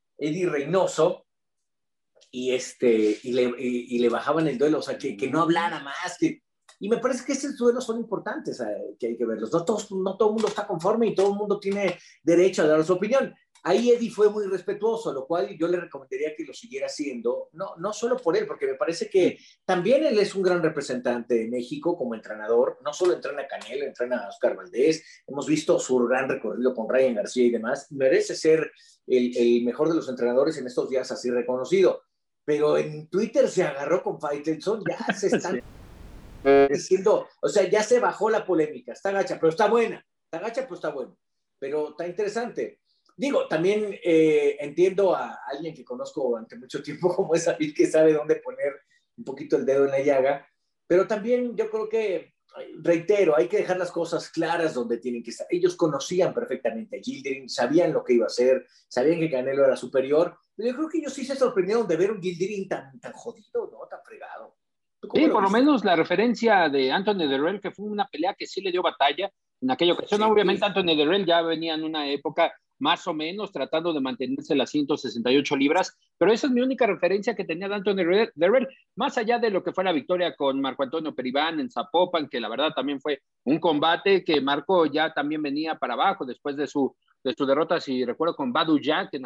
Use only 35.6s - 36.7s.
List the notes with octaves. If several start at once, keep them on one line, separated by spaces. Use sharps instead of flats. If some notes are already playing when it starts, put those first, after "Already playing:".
C#3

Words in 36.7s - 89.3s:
diciendo, o sea, ya se bajó la polémica, está gacha, pero está buena, está gacha, pero está bueno, pero está interesante. Digo, también eh, entiendo a alguien que conozco durante mucho tiempo, como es David, que sabe dónde poner un poquito el dedo en la llaga, pero también yo creo que, reitero, hay que dejar las cosas claras donde tienen que estar. Ellos conocían perfectamente a Gildering, sabían lo que iba a hacer, sabían que Canelo era superior, pero yo creo que ellos sí se sorprendieron de ver un Gildering tan, tan jodido, ¿no? Tan fregado. ¿Tú cómo Sí, lo por lo menos la referencia de Anthony Derrell, que fue una pelea que sí le dio batalla en aquella ocasión. Sí. Obviamente Anthony Derrell ya venía en una época más o menos tratando de mantenerse las 168 libras, pero esa es mi única referencia que tenía de Anthony Derrell, más allá de lo que fue la victoria con Marco Antonio Peribán en Zapopan, que la verdad también fue un combate que Marco ya también venía para abajo después de su, de su derrota, si recuerdo, con Badu Jack en